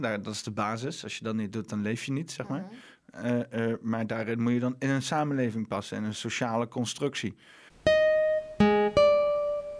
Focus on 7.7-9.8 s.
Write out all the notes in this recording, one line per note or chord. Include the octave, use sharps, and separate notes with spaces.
D#5
G#3
D5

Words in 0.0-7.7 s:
Daar, dat is de basis. Als je dat niet doet, dan leef je niet, zeg maar. Eh, maar daarin moet je dan in een samenleving passen, in een sociale constructie.